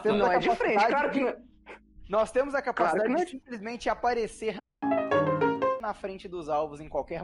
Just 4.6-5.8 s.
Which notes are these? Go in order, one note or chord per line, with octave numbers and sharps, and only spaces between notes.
A1 G#5
E5
D#5
G2 D#3 G3 C#5
C5
A1 A#4
C5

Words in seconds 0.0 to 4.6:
Ah, temos Não a é de frente, capacidade claro que não. de- Nós temos a capacidade Claro é de simplesmente aparecer